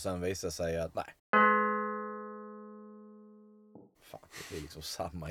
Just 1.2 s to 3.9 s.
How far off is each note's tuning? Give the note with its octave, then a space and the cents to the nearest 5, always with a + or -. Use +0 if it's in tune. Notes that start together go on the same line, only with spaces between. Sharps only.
G#3 +30 B4 +35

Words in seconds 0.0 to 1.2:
sen visade det sig att nej,